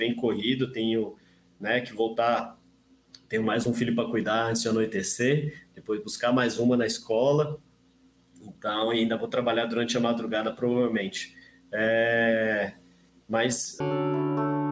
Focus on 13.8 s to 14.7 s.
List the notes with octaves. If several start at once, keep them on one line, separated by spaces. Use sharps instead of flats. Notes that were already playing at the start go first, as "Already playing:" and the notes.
Already playing: D3 F#3 C#4 C#5
A4
E4
A3